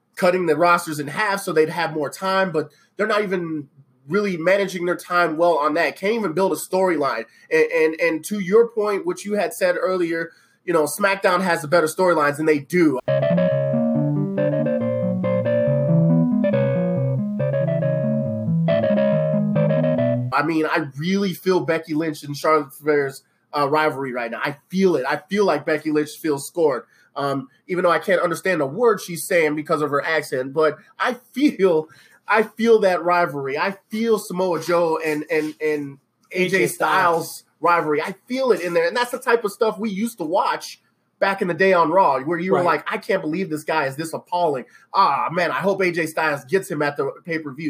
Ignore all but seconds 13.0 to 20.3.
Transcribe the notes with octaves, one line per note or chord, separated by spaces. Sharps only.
C#3 C#5 D#5
D5 E5
F3
C#5 D#5
C#3
A#3
D3
G3
D3 C5 D5
C#5 D#5
A#3
C5 D5
A#2 C5 D5
F#3
A#2 C5 D5
A#3 C5 D5
C#3
E3
B3
G#3
D5
C3 B4 C#5
F3
C3
G#3
C#3 C5 D5
C#5 D#5
E3
D5 E5
C#3 C#5 D#5
A3
A2
E3
A2 D5 E5
C#5 D#5
G#3
C#5 D#5
D#3
G#3
D#3 C5 D5
C#5 D#5
B3
C#5 D#5
B2 D5 E5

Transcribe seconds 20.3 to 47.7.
I mean, I really feel Becky Lynch and Charlotte Flair's uh, rivalry right now. I feel it. I feel like Becky Lynch feels scored. Um, even though I can't understand a word she's saying because of her accent, but I feel, I feel that rivalry. I feel Samoa Joe and and and AJ, AJ Styles rivalry. I feel it in there, and that's the type of stuff we used to watch back in the day on Raw, where you were like, I can't believe this guy is this appalling. Ah, man, I hope AJ Styles gets him at the pay per view.